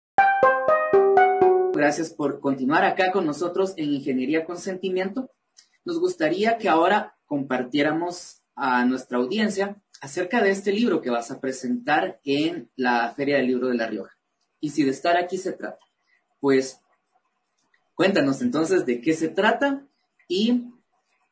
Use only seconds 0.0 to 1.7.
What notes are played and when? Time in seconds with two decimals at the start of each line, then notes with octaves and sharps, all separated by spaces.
0.18 G5
0.43 C5
0.68 D#5
0.93 G4
1.17 F#5
1.42 F#4